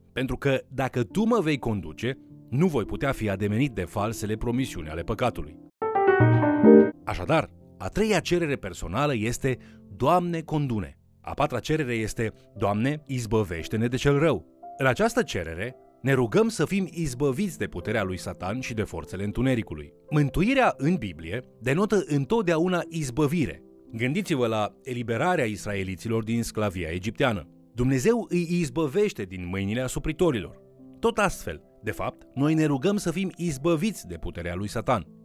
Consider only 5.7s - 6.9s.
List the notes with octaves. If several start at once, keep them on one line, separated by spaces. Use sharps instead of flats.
A4
G4
F#4
A#2 D#4
D4
A3 D4 D#4 G4 A#4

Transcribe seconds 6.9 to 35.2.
Așadar, a treia cerere personală este Doamne, condune. A patra cerere este Doamne, izbăvește-ne de cel rău. În această cerere, ne rugăm să fim izbăviți de puterea lui Satan și de forțele întunericului. Mântuirea în Biblie denotă întotdeauna izbăvire. Gândiți-vă la eliberarea israeliților din sclavia egipteană. Dumnezeu îi izbăvește din mâinile asupritorilor. Tot astfel, de fapt, noi ne rugăm să fim izbăviți de puterea lui Satan.